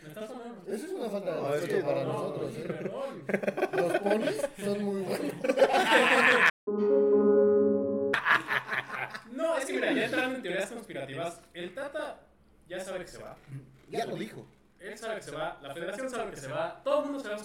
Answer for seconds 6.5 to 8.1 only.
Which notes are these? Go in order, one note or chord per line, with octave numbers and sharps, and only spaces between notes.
G#3
C#4
G#3
C#4
G#3
G#3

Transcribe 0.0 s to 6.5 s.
Eso es una falta de No, es respeto que para no, nosotros. sí, ¿eh? perdón. Los ponis son muy buenos.